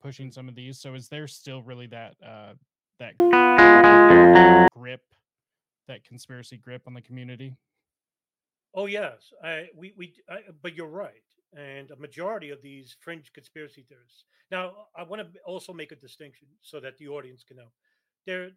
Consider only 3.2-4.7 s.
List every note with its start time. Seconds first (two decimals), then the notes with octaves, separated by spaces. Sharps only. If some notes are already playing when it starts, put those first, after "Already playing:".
Already playing: F4
3.33 B3
3.58 G#3 F4
3.75 F4
3.84 G#3
3.92 F4
4.10 F2 F4
4.35 F#3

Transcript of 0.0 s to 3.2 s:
pushing some of these. So is there still really that uh, that